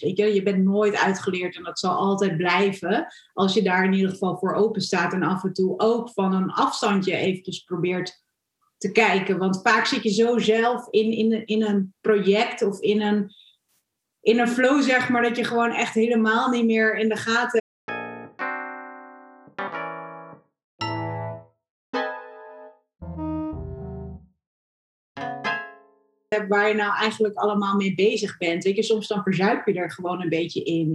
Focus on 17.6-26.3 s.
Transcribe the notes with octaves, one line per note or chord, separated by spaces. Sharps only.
A#1 A4 D#5 G#5
C4 D4 F#4
G3 B3 C#4
E3 C#4 A#4 D5
E2 A2 E3 A5 A#5 E6 B6
C4 A4 B4 D#5 G#5 A5
E2 F3
D#4
A#1 E2 C3
D#2 F#3
C#3 B3
G#4 A4 C5 E5 F5 G#5